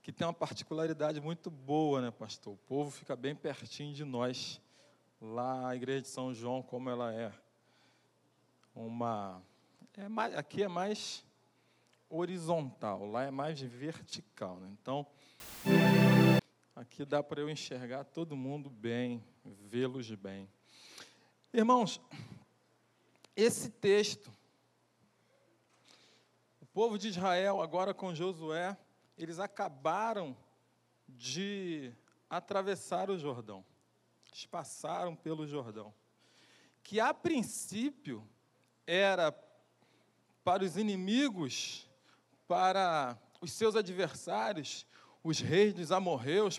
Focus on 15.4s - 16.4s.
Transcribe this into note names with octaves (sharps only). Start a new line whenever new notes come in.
C3 E3 G3 A5
A5